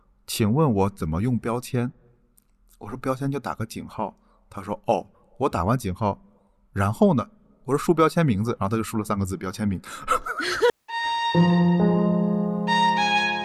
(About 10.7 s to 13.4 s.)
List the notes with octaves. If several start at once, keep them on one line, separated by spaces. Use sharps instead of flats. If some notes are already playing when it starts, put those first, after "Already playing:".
A#5
F3
G#3
A#5
G#5